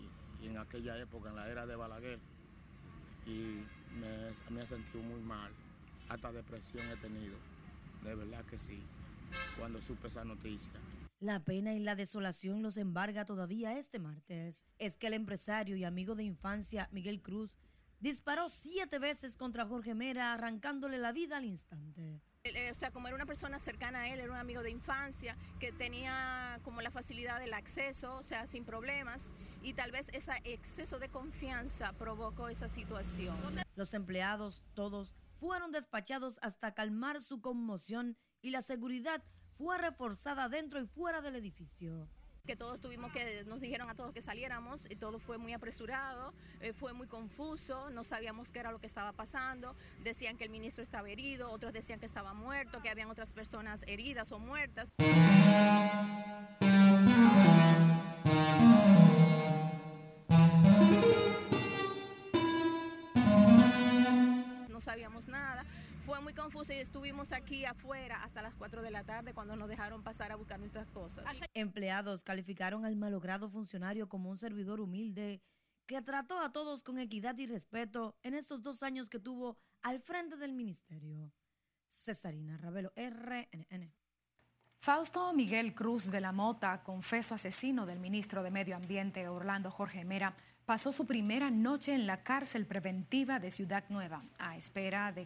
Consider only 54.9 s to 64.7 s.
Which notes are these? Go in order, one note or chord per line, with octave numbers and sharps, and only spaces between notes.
D#3
E3
G3
G#3
G3
B3
A#3
G#3
G3
E3
D#3
A#3
G#3
G3
E3
D#3
E3
G3
G#3
E4
G#4
A#4
G#4
G4
E4
B3
G#3
G#3
A#3
B3